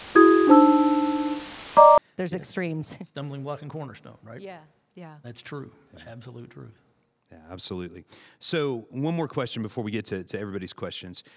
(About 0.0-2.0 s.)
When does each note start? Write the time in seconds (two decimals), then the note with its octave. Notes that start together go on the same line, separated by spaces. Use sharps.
0.15 E4 F#4 G#4 D#6 G#6
0.47 D4 D#4 C5 A5 E6
1.77 D5 D#5 A#5 D6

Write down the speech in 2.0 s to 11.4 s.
there's yeah. extremes. Stumbling block and cornerstone, right? Yeah. Yeah. That's true. Absolute truth. Yeah, absolutely. So, one more question before we get to, to everybody's questions.